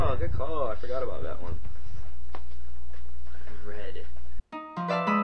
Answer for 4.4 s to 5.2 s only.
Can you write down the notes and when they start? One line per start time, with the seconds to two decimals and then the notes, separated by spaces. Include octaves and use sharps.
4.52 D#4
4.76 F3
4.88 B4 D5 E5 F5 A5
5.07 G#3 B5 D#6 E6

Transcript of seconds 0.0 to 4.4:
oh, good call. I forgot about that one. Red.